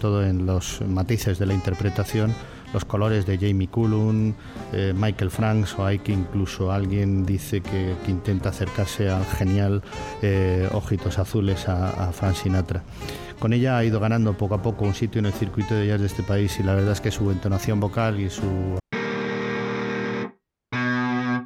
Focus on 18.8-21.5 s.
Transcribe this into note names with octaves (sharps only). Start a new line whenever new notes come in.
G3 A#3
B2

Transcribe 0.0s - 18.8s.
todo en los matices de la interpretación los colores de Jamie Cullum, eh, Michael Franks o hay que incluso alguien dice que, intenta acercarse al genial eh, Ojitos Azules a, a Frank Sinatra. Con ella ha ido ganando poco a poco un sitio en el circuito de jazz de este país y la verdad es que su entonación vocal y su